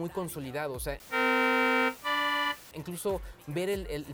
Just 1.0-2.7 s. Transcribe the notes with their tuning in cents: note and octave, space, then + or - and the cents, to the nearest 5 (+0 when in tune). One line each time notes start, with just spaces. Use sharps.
C4 -30 A#4 -15
D4 -20 D5 +0 B5 +0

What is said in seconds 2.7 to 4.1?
incluso ver el,